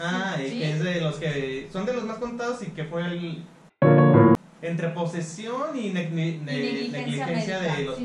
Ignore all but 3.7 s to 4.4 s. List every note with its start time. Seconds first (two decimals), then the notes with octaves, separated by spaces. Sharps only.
3.82 D3 F3 A#3 C#5
3.98 C#5
4.14 A2 F3 A#3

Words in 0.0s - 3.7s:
Ah, Sí. que es de los que son de los más contados y que fue el